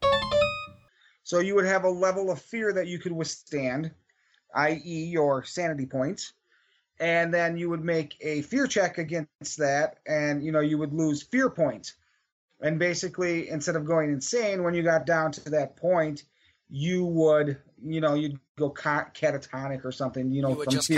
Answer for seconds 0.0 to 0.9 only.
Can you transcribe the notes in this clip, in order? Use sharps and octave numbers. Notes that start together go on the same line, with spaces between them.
C#5
A5
C6
D5
D#6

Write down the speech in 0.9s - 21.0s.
So you would have a level of fear that you could withstand, i.e., your sanity points and then you would make a fear check against that, and you know you would lose fear points. And basically, instead of going insane, when you got down to that point, you would, you know, you'd go catatonic or something, you know, you would just fear.